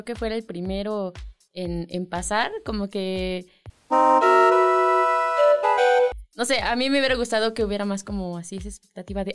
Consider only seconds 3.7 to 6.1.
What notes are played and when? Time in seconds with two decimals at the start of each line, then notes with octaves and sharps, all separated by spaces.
3.91 C4 D#4
4.22 F#4 A#4 E5
4.51 B4 E5
5.37 D5
5.63 G#4 B4 A5
5.77 B4 F#5 G5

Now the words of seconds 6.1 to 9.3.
no sé, a mí me hubiera gustado que hubiera más como así esa expectativa de,